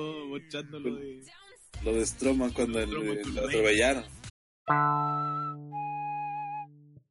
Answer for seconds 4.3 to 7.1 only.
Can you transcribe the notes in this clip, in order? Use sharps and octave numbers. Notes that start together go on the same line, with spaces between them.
D3 E5 E6
G#5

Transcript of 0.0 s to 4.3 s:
mostrando lo de... Lo de Strowman cuando lo atropellaron.